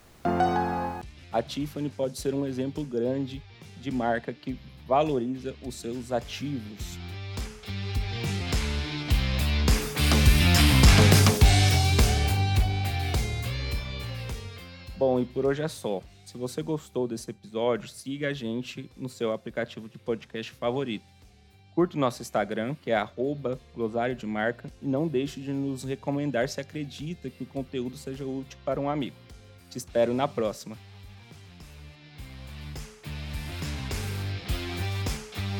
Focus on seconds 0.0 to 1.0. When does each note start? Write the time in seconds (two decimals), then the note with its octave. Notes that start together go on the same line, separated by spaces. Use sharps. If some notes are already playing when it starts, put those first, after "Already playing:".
0.25 F2 F3 A3 F5
0.40 F#5
0.56 G#5